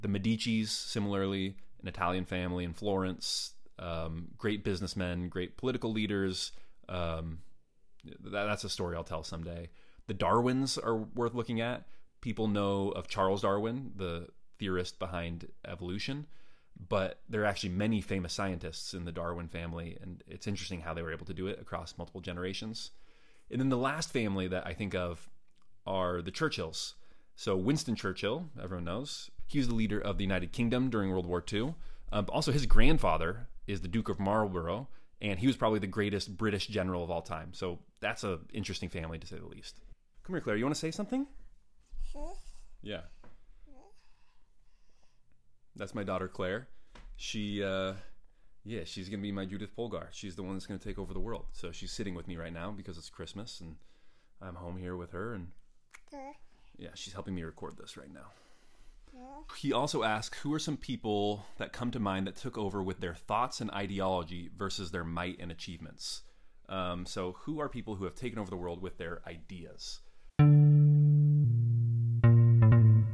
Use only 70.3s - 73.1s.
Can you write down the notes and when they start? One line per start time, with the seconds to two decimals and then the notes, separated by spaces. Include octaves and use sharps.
70.39 D3
71.44 A#2
72.24 A#2
72.62 A2
72.72 A#2
72.82 A2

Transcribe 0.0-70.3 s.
The Medicis, similarly, an Italian family in Florence. Um, great businessmen, great political leaders. Um, that, that's a story I'll tell someday. The Darwins are worth looking at. People know of Charles Darwin, the theorist behind evolution, but there are actually many famous scientists in the Darwin family, and it's interesting how they were able to do it across multiple generations. And then the last family that I think of are the Churchills. So Winston Churchill, everyone knows, he was the leader of the United Kingdom during World War II. Um, also, his grandfather is the Duke of Marlborough, and he was probably the greatest British general of all time. So that's an interesting family to say the least. Come here, Claire. You want to say something? Yeah. That's my daughter Claire. She, uh, yeah, she's gonna be my Judith Polgar. She's the one that's gonna take over the world. So she's sitting with me right now because it's Christmas and I'm home here with her, and yeah, she's helping me record this right now. He also asks, who are some people that come to mind that took over with their thoughts and ideology versus their might and achievements? Um, so, who are people who have taken over the world with their ideas?